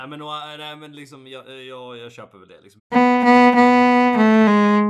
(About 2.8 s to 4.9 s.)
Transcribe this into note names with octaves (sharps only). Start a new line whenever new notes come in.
B3
B3
B3
A3
G#3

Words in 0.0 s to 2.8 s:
Nej men, och- nej, men liksom jag, jag, jag köper väl det liksom.